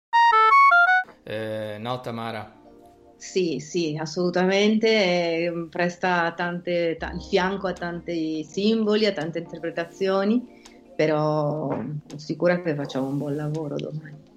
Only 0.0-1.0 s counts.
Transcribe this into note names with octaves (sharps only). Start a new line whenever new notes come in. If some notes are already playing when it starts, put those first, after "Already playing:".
A#5
A4
C#6
F5
F#5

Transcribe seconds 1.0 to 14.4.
Eh, no, Tamara? Sì, sì, assolutamente, eh, presta tante, ta- il fianco a tanti simboli, a tante interpretazioni, però sono sicura che facciamo un buon lavoro domani.